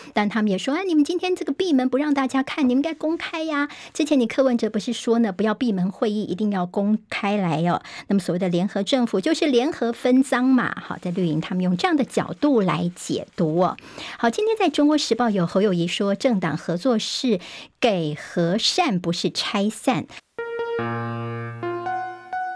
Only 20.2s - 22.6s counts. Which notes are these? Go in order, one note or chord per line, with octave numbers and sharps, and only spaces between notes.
A#4
A#4
A#2
F4
F#5
F#5